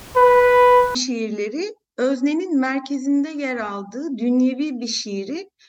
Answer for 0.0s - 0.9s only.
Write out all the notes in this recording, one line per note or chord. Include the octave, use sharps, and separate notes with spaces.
B4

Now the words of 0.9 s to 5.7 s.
şiirleri öznenin merkezinde yer aldığı dünyevi bir şiiri